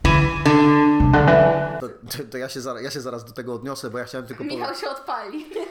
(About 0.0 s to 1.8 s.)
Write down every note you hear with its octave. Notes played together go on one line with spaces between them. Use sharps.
D3 E3
D3
C3
D3
E3